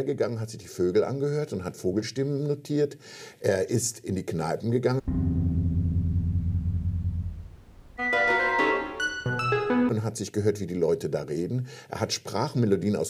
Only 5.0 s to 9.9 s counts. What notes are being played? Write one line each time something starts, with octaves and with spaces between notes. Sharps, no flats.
F#1 E2 G2 C4
B3 B6
B4 D5 F5
F#4 B4 A#5
C5
C#4 D#4 G4 A4 C#6
F#6
B2
E6
G#4
B3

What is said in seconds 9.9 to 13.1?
und hat sich gehört, wie die Leute da reden. Er hat Sprachmelodien aus